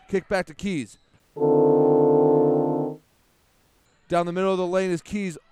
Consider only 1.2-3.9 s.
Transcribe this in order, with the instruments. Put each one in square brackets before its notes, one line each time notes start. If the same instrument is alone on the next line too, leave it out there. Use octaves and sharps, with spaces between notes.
[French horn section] D3 D#3 C4 F4 A4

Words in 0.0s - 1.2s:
Kick back to Keys.